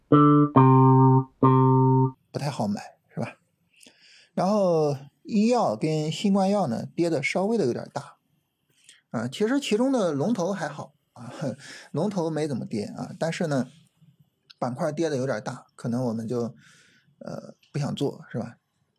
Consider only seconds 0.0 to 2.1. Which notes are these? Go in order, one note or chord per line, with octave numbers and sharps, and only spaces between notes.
D3
C3
C3